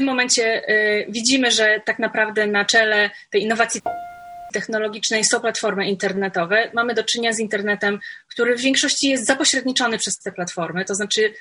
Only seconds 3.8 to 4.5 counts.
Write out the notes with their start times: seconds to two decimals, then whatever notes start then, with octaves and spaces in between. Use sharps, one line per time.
3.86 F5